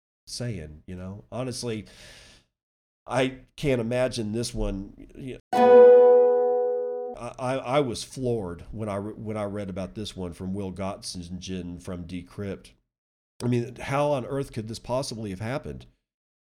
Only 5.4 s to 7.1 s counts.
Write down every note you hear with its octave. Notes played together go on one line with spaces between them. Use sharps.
B3 G#4 B4 F#5